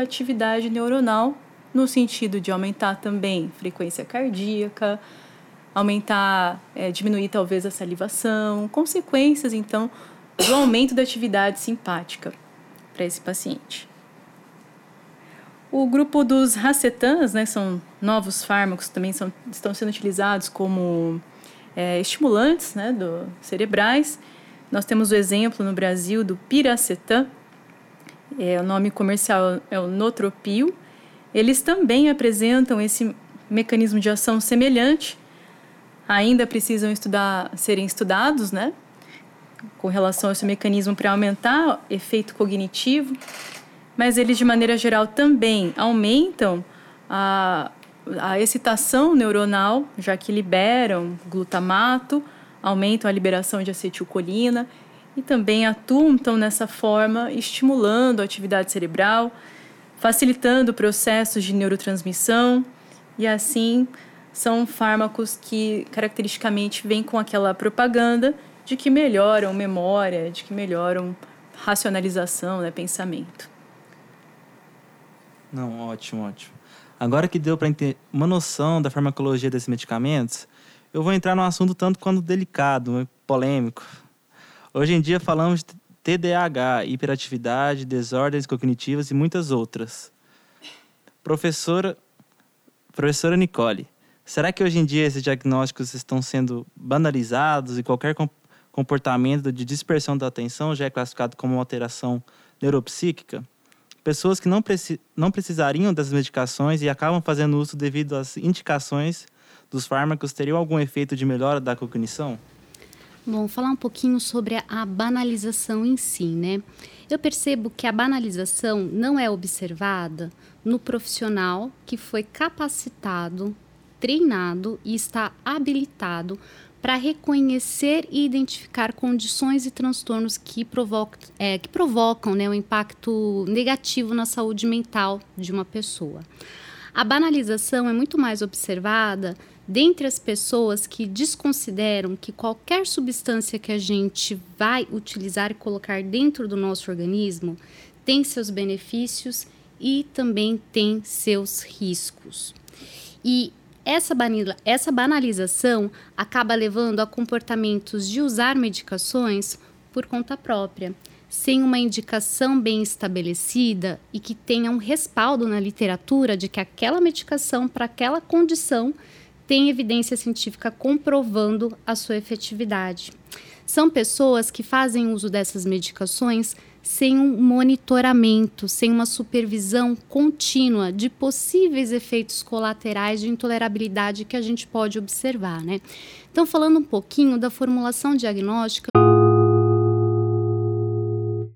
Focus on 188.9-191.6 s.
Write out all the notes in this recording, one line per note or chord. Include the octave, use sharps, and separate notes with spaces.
A2 F4 G#4 F#5 D#6